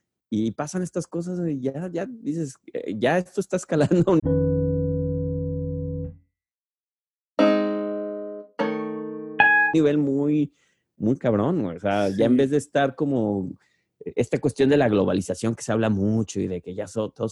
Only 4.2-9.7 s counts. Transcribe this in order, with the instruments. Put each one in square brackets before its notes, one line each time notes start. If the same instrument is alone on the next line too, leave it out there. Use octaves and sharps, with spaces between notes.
[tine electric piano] G1 F2 D#3 C#4 B4
[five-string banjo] G#3 C4 D#4
D#3 A3 C#5
[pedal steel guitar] G#5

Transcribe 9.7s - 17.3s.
nivel muy, muy cabrón. O sea, ya en vez de estar como esta cuestión de la globalización que se habla mucho y de que ya so- todos